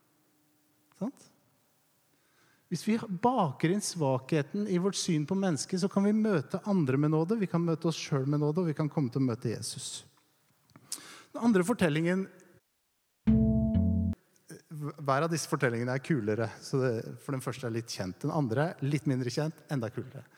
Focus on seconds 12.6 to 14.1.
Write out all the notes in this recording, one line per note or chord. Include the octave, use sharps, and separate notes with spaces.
C2 F2 A#2 A3
F2 F#3